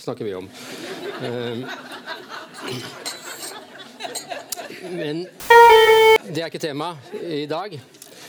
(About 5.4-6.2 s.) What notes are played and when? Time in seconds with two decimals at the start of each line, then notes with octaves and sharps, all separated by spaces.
5.50 A#4
5.70 A4
5.87 A4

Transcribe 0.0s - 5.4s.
snakker vi om. Ehm, men